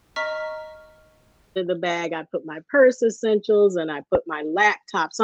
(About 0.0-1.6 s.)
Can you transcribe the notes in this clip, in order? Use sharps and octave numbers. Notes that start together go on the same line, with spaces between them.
D#5 A#5 C#6 F6 B6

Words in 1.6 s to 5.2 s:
of the bag, I put my purse essentials and I put my laptop. So